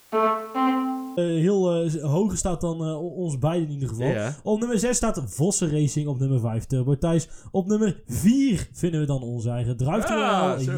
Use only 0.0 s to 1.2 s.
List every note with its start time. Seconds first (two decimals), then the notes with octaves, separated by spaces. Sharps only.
0.13 A3
0.55 C4